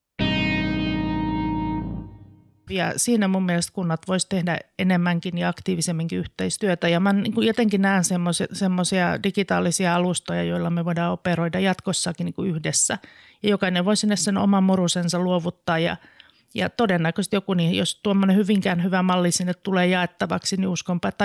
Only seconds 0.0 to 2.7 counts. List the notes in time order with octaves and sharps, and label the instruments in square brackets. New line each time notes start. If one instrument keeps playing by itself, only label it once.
[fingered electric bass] A1 G2 C3 [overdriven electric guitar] D#4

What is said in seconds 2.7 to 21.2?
Ja siinä mun mielestä kunnat vois tehdä enemmänkin ja aktiivisemminkin yhteistyötä. Ja mä niin jotenkin näen semmoisia digitaalisia alustoja, joilla me voidaan operoida jatkossakin niin kuin yhdessä. Ja jokainen voi sinne sen oman murusensa luovuttaa ja ja todennäköisesti joku, niin jos tuommoinen hyvinkään hyvä malli sinne tulee jaettavaksi, niin uskonpa, että